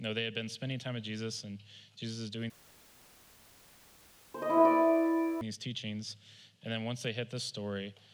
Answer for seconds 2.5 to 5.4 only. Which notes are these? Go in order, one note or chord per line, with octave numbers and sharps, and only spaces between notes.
C5
D#5
E4
B4
D5